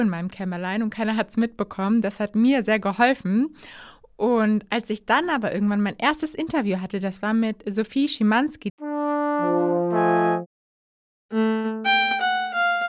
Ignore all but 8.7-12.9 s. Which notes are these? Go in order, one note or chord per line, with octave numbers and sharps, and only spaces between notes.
D4
F3
A3 D#5 G#5
A3
G5
F#5
F5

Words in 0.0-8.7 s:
in meinem Kämmerlein und keiner hat es mitbekommen. Das hat mir sehr geholfen. Und als ich dann aber irgendwann mein erstes Interview hatte, das war mit Sophie Schimanski,